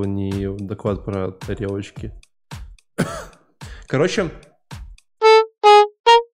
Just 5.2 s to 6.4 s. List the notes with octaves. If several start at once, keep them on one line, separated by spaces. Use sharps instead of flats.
A4
G#4
A#4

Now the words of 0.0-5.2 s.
не доклад про тарелочки. Короче,